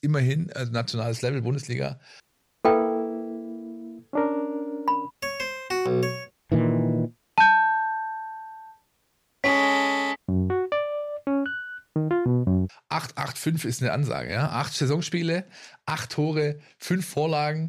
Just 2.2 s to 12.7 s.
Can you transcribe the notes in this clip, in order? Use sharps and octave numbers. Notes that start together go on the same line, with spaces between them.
A#3 E4 A4 B4 G5
C#4 D4 A#4
B5
C#5
C5
F#4
B1
C#5
A#2 D#3 E3
A5 G6
G#3 C#4 A4 B6
F#2
F#4
D5
C#4
F#6
D#3
F4
B2
F#2